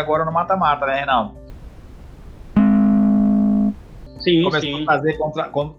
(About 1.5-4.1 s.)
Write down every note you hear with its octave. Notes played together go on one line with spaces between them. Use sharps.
G#3 C4